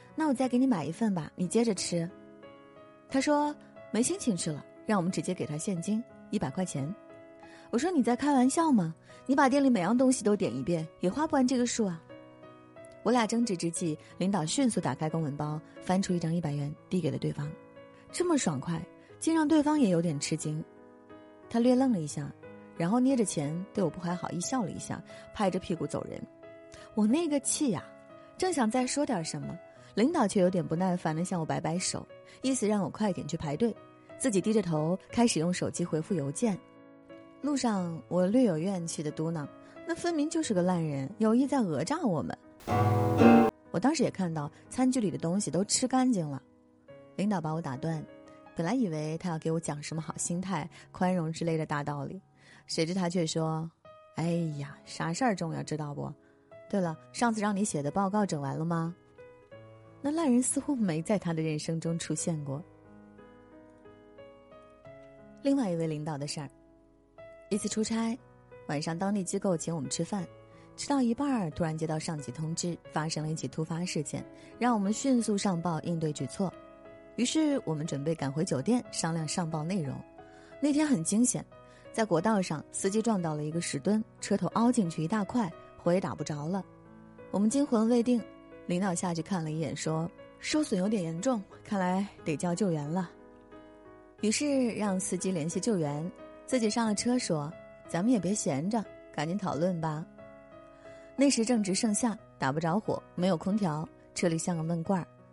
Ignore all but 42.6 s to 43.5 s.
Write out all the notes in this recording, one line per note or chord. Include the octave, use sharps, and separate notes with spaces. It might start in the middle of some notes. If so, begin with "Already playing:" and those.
E2 G#2 B2
D3 D#3 A#3 F4 C5